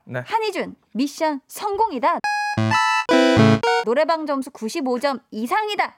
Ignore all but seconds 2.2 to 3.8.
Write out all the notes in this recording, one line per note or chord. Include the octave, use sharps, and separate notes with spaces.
G#5
A2
A5 B5 E6
C4 E4 B4
A2 C#3 A3
A#4 F#5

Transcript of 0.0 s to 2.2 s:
네. 한희준, 미션 성공이다.